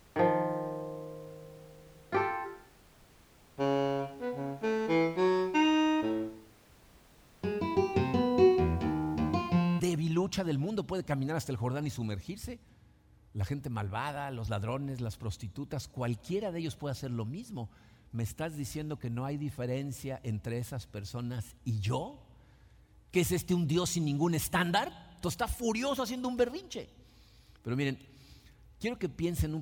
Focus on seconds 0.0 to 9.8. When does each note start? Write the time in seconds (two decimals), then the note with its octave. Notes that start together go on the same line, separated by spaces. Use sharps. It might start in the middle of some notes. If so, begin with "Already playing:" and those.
0.16 D#3 F3
2.12 F4 G4 A4
3.59 C#3
4.21 B3
4.35 C#3
4.63 A3
4.88 E3
5.17 F#3
5.54 D#4
6.02 A2
7.43 G#3
7.61 E4
7.77 G4
7.96 C3
8.14 B3
8.38 F#4
8.58 E2
8.81 D#2
9.18 D#2
9.33 F4
9.52 F3